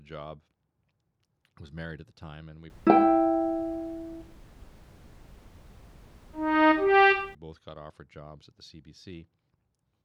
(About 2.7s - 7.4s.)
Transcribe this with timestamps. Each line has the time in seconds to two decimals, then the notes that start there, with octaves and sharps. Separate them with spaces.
2.87 E4 G5
6.36 D#4
6.79 G4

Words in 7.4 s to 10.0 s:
both got offered jobs at the CBC.